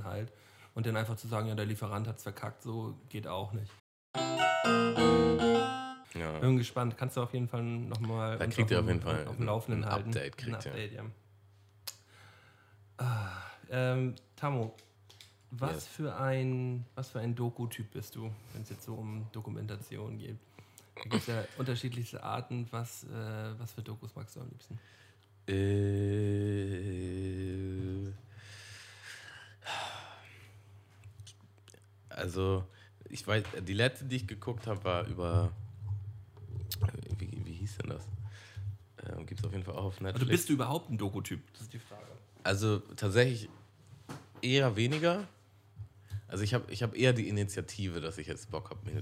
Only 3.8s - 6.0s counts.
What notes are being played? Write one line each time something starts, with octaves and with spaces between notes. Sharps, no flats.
C3 E4
E5 F#5 A#5
A#1 C5 D#5 F5
E2 A#2 D#4 C#6
A#2 F4
C4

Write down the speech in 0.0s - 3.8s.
halt. Und dann einfach zu sagen, ja, der Lieferant hat es verkackt, so geht auch nicht.